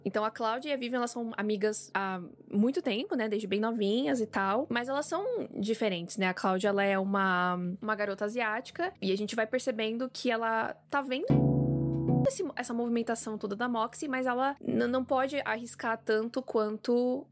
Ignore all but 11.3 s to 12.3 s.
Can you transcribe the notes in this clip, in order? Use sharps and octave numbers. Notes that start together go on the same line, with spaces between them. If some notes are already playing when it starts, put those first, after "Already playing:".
Already playing: D2 C#3 E3 B3 E4
C#3 E3 B3 E4